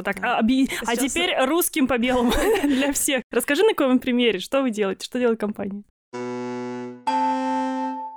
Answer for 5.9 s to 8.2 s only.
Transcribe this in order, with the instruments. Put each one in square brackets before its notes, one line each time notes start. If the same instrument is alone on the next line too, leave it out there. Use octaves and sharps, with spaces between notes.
[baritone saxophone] B2
[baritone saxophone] C4 [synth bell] A5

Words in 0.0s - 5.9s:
Так, а, оби... а теперь русским по белому для всех. Расскажи на каком примере, что вы делаете, что делает компания?